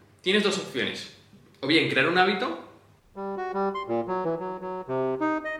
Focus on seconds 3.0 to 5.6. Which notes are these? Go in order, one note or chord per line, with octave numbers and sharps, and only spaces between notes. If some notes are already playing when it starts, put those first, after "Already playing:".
G3
F#4
G3
C6
A#2
F#3
E3
F#3
F#3
C3
D#4
D#5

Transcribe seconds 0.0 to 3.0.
Tienes dos opciones. O bien crear un hábito